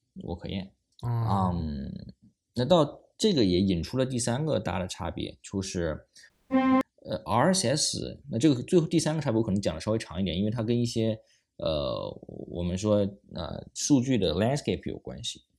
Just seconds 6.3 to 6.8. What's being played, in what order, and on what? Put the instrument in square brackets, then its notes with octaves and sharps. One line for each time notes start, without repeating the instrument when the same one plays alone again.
[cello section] C4